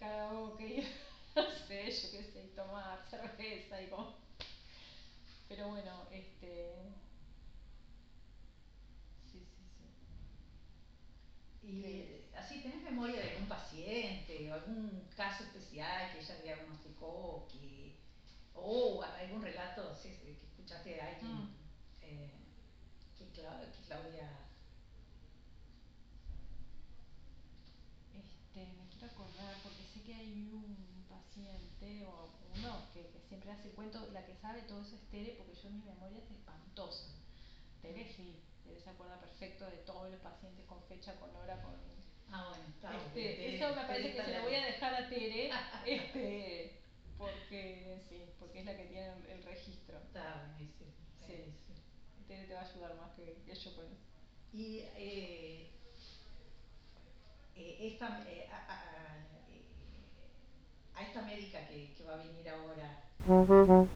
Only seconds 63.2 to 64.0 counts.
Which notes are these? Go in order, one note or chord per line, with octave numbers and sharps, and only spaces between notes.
F#3
G3
F#3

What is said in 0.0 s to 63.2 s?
karaoke y no sé, yo qué sé, y tomar cerveza y como... Pero bueno, este Y así, ¿tenés memoria de algún paciente o algún caso especial que ella diagnosticó que, o algún relato sí, que escuchaste de alguien mm. eh, que, Cla que, Claudia... Este, me quiero acordar porque sé que hay un paciente o uno que, que siempre hace cuento, la que sabe todo eso es Tere porque yo mi memoria es espantosa. Tere sí, Tere se acuerda perfecto de todos los pacientes con fecha, con hora, con Ah, bueno, está este, bien. Eso me parece que se lo voy a dejar a Tere, este, porque sí, porque es la que tiene el, registro. Está buenísimo. Sí. Tere te va a ayudar más que, que yo con eso. Y eh, eh, esta, eh, a, a, a, esta médica que, que, va a venir ahora,